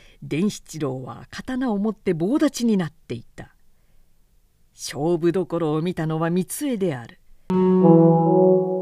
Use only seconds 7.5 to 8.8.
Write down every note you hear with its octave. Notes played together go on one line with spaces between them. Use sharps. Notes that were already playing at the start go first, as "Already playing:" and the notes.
Already playing: F#3
E3
F#3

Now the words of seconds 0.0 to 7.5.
伝七郎は刀を持って棒立ちになっていた。勝負どころを見たのは三江である。